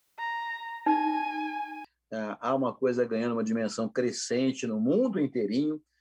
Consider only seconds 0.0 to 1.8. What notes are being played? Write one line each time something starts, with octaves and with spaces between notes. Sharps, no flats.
A#5
D#4 G#5